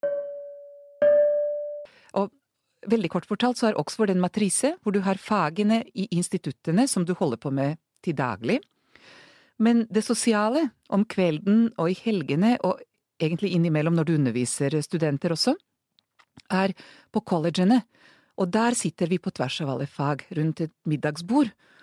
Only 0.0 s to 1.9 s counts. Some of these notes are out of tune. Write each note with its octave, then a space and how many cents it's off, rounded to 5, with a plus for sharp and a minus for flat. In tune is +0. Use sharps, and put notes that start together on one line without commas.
D5 -45
D5 +5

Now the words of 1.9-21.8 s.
Og veldig kort fortalt så er Oxford en matrise hvor du har fagene i instituttene som du holder på med til daglig. Men det sosiale, om kvelden og i helgene, og egentlig innimellom når du underviser studenter også, er på collegene. Og der sitter vi på tvers av alle fag rundt et middagsbord.